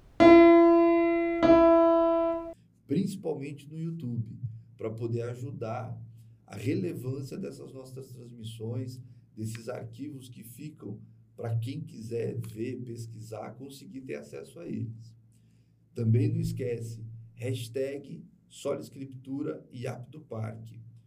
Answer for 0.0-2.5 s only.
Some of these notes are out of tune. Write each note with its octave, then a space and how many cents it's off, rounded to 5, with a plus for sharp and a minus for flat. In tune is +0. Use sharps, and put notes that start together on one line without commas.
E4 +40
E4 +15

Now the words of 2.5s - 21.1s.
principalmente no YouTube, para poder ajudar a relevância dessas nossas transmissões, desses arquivos que ficam para quem quiser ver, pesquisar, conseguir ter acesso a eles. Também não esquece, hashtag Sola Escritura e Apto Parque.